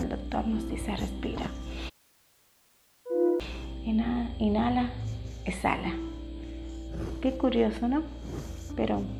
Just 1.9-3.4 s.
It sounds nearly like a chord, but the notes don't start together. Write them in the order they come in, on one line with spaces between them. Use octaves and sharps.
B4 F4 D#4